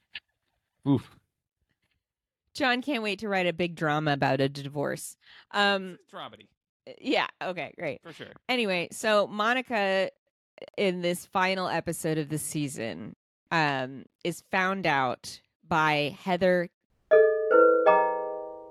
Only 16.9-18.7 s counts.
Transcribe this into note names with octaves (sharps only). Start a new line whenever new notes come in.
G#4 A4 D#5
E4 B4 C5
G#4 D#5 G5 A#5 D6